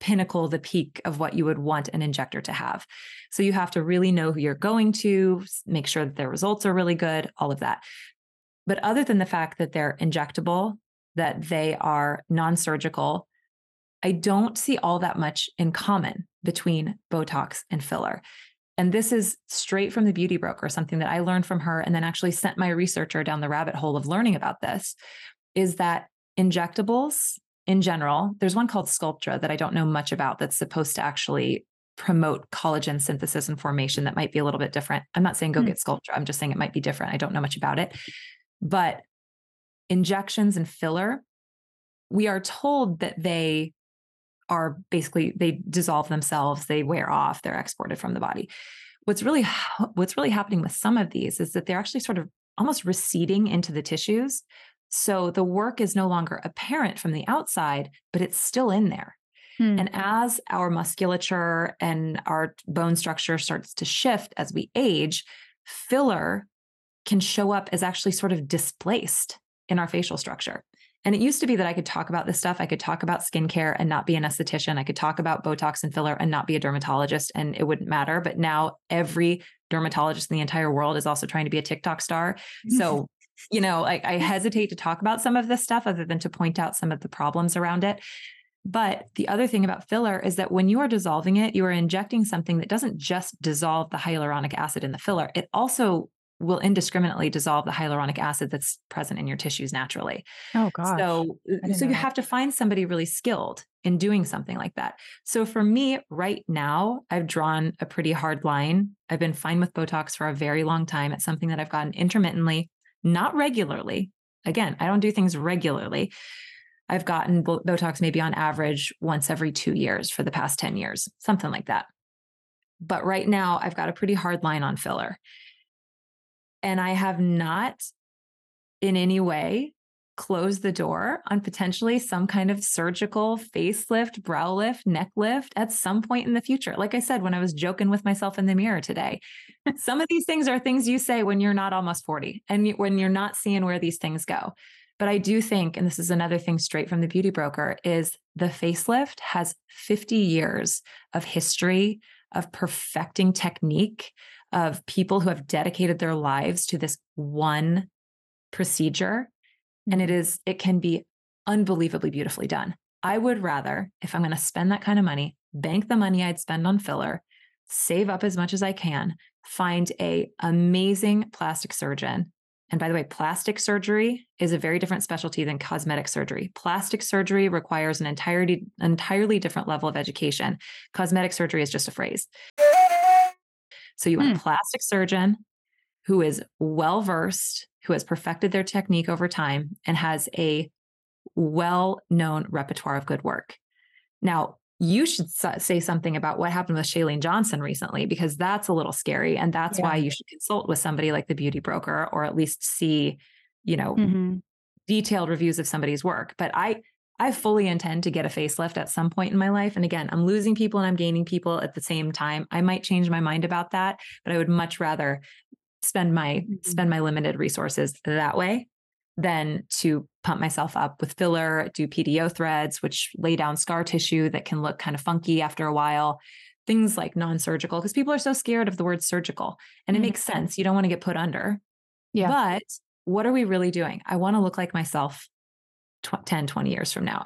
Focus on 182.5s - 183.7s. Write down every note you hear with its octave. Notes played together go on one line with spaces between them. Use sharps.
D5
F#5
F5
F#5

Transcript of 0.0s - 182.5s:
pinnacle, the peak of what you would want an injector to have. So you have to really know who you're going to, make sure that their results are really good, all of that. But other than the fact that they're injectable, that they are non surgical, I don't see all that much in common between Botox and filler. And this is straight from the beauty broker, something that I learned from her and then actually sent my researcher down the rabbit hole of learning about this is that injectables in general, there's one called Sculptra that I don't know much about that's supposed to actually promote collagen synthesis and formation that might be a little bit different. I'm not saying go mm. get Sculptra. I'm just saying it might be different. I don't know much about it. But injections and filler, we are told that they are basically they dissolve themselves, they wear off, they're exported from the body. What's really what's really happening with some of these is that they're actually sort of almost receding into the tissues So the work is no longer apparent from the outside, but it's still in there. Hmm. And as our musculature and our bone structure starts to shift as we age, filler can show up as actually sort of displaced in our facial structure. And it used to be that I could talk about this stuff. I could talk about skincare and not be an esthetician. I could talk about Botox and filler and not be a dermatologist and it wouldn't matter. But now every dermatologist in the entire world is also trying to be a TikTok star. So, you know, I, I hesitate to talk about some of this stuff other than to point out some of the problems around it. But the other thing about filler is that when you are dissolving it, you are injecting something that doesn't just dissolve the hyaluronic acid in the filler, it also will indiscriminately dissolve the hyaluronic acid that's present in your tissues naturally. Oh gosh. So so you have to find somebody really skilled in doing something like that. So for me right now, I've drawn a pretty hard line. I've been fine with Botox for a very long time. It's something that I've gotten intermittently, not regularly. Again, I don't do things regularly. I've gotten Botox maybe on average once every 2 years for the past 10 years, something like that. But right now, I've got a pretty hard line on filler. And I have not in any way closed the door on potentially some kind of surgical facelift, brow lift, neck lift at some point in the future. Like I said, when I was joking with myself in the mirror today, some of these things are things you say when you're not almost 40 and when you're not seeing where these things go. But I do think, and this is another thing straight from the beauty broker, is the facelift has 50 years of history of perfecting technique, of people who have dedicated their lives to this one procedure. And it is, it can be unbelievably beautifully done. I would rather, if I'm going to spend that kind of money, bank the money I'd spend on filler, save up as much as I can, find a amazing plastic surgeon. And by the way, plastic surgery is a very different specialty than cosmetic surgery. Plastic surgery requires an entirely entirely different level of education. Cosmetic surgery is just a phrase.